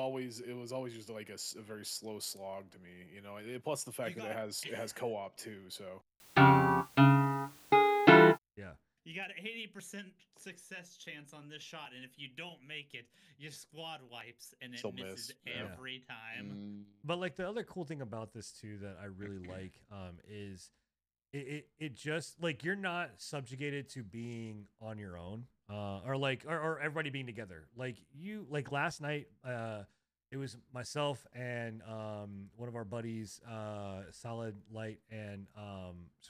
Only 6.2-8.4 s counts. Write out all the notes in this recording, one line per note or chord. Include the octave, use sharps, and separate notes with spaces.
F2 C#3 G4
C#3
G#4
E3 G3 F4 F#4 A4